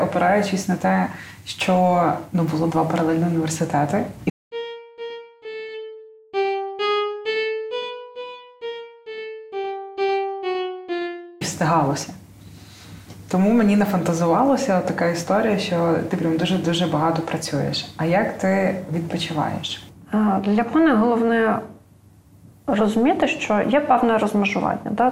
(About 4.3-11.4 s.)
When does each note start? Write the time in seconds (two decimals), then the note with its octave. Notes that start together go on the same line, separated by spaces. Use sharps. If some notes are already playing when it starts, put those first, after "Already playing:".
4.53 A#4
4.99 A#4
5.44 A4
6.34 G4
6.80 G#4
7.26 A4
7.71 B4
8.16 B4
8.62 A#4
9.07 A4
9.53 G4
9.98 G4
10.44 F#4
10.89 F4